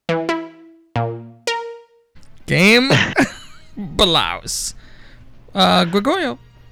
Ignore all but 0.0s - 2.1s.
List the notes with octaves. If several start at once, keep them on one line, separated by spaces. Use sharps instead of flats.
E3
E4
A#2
A#4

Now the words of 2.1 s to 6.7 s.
game blouse. Uh, Gregorio.